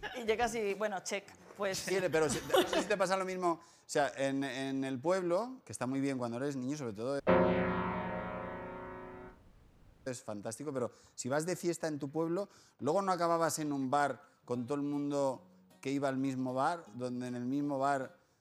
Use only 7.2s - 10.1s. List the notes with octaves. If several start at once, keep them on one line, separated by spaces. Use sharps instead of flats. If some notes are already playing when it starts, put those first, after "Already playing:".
A#1 F2 F#3 C5 D#5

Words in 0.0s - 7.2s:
y yo casi, bueno, check. Pues Sí, pero no sé si te pasa lo mismo. O sea, en, en el pueblo, que está muy bien cuando eres niño, sobre todo